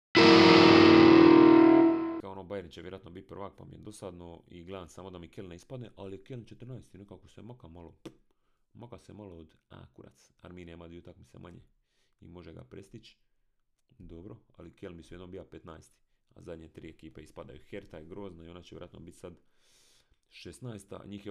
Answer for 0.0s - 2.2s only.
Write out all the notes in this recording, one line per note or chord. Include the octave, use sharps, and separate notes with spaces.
E4 F#4 A#4